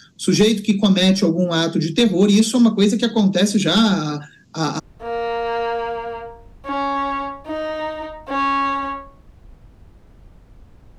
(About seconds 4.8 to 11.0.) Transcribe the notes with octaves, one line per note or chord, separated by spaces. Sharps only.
A#3
C#4
D#4
C#4